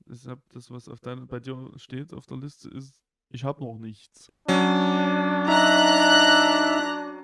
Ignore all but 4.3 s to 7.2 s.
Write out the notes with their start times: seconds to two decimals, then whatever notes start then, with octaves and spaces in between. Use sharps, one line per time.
4.48 F#3 C#4 D4
5.48 D#4 E5 A#5 F#6